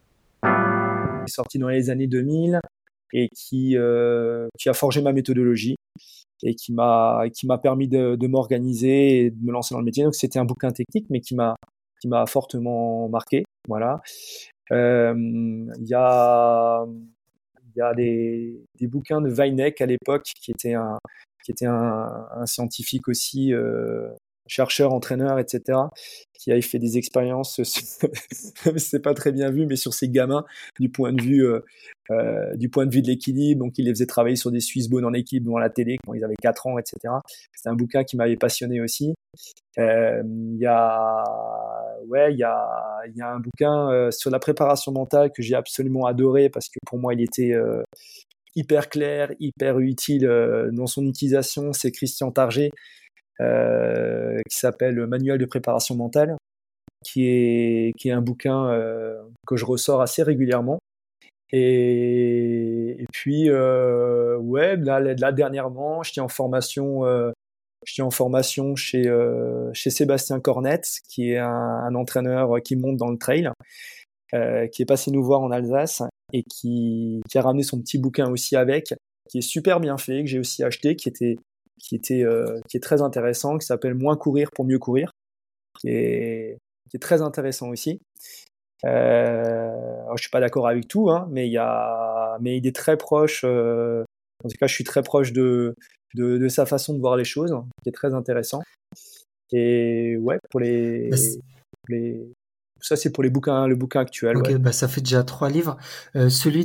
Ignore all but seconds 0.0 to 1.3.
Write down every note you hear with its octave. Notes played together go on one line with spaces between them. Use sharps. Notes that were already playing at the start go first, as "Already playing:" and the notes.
A2 F#3 G3 B3 F4